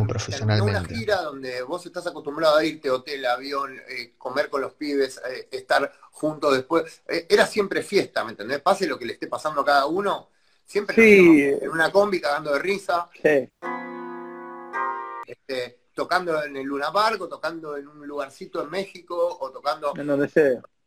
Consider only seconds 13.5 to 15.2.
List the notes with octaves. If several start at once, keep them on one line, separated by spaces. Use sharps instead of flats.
F3 B3 C#4 B5
G4 A#4 C5 D#5